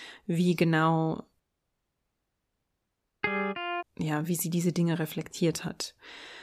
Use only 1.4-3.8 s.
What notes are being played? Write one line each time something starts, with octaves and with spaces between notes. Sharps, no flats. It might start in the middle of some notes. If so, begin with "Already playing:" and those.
G3 G#4
F4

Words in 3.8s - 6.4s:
ja, wie sie diese Dinge reflektiert hat.